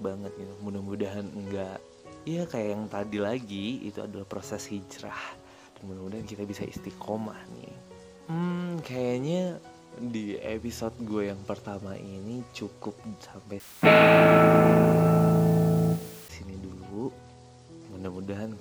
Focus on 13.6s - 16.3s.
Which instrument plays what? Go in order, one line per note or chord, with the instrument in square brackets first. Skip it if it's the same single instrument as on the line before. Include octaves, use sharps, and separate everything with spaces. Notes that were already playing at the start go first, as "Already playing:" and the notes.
[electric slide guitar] E2 A2 A3 D#5